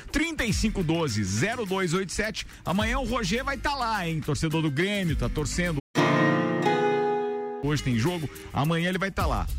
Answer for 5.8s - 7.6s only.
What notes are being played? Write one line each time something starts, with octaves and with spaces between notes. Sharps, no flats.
E2 A#2 D3 F3 D#4
B3 G#4